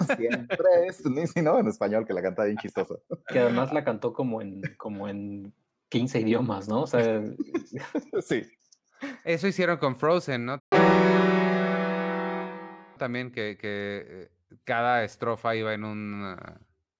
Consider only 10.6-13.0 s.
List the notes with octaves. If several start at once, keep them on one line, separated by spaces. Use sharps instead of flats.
E3 F#3 G3 F#4 G4